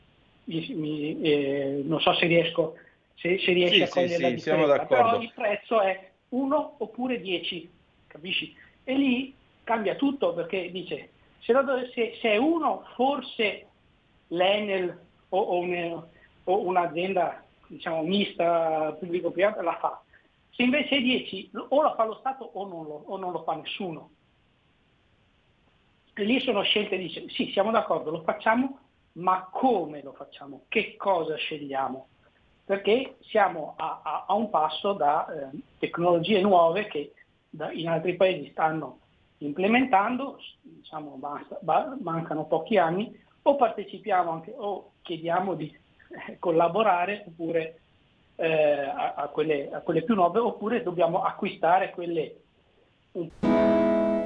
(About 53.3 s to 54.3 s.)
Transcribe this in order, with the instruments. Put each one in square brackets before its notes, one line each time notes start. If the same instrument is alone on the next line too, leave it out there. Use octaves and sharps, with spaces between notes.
[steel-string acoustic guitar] G#3 B3 D#4 E4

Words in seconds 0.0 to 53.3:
mi, eh, non so se riesco se, se riesci sì, a cogliere sì, la sì, differenza, però il prezzo è 1 oppure 10, capisci? E lì cambia tutto perché dice se, se, se è uno forse l'Enel o, o, un, o un'azienda diciamo, mista pubblico-privata la fa, se invece è 10 o la fa lo Stato o non lo, o non lo fa nessuno. E lì sono scelte, dice sì siamo d'accordo, lo facciamo, ma come lo facciamo? Che cosa scegliamo? Perché siamo a, a, a un passo da eh, tecnologie nuove che da, in altri paesi stanno implementando, diciamo, basta, ba, mancano pochi anni, o partecipiamo anche o chiediamo di eh, collaborare oppure eh, a, quelle, a quelle più nuove, oppure dobbiamo acquistare quelle un